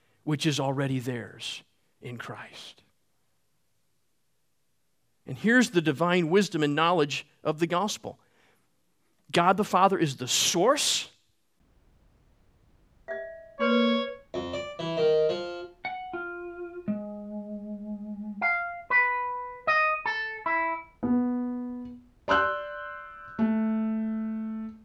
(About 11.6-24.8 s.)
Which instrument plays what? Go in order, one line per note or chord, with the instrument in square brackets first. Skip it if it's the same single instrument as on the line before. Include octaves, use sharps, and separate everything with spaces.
[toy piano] D#5 E5
[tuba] A#3 [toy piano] B4 D5 C6 [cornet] C#5
[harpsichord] F2
D5
E3
D#3
F3
[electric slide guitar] F#5
F4
G#3
[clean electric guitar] F5
B4
D#5
A4
E4
[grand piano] B3
[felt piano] D5 C6 E6 F#6 G6
A3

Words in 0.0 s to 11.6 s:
which is already theirs in Christ. And here's the divine wisdom and knowledge of the gospel God the Father is the source